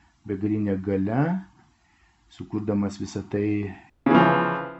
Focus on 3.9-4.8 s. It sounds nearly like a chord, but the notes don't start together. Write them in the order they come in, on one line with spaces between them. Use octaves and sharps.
C#3 E3 F3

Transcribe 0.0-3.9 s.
begalinė gale, sukurdamas visą tai